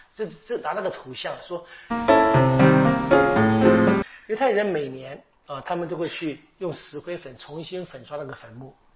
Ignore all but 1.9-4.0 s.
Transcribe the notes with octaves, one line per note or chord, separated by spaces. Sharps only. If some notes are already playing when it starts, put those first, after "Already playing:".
Already playing: A#3
C#4 E4 A4
C3
D#3 G3 C4
A#3
C#4 F4 G#4
A2
F3 G#3 C4
G3